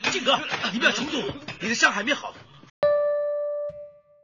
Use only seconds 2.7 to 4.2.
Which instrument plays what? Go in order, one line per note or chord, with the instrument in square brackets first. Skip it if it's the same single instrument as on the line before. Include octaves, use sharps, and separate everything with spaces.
[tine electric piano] D5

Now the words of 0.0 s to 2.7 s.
静哥，你不要冲动，你的伤还没好。